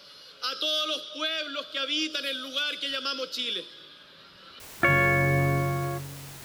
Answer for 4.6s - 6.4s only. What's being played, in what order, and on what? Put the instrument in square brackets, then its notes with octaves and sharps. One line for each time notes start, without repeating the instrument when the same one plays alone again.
[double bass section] F#1 C#3 [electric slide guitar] F4 C#5